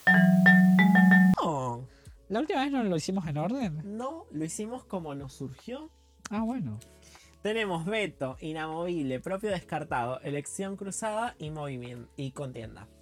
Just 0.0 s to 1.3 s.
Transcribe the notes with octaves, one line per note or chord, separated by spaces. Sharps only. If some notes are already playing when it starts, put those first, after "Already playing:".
F#3
E3
F#3
G#3
F#3
F#3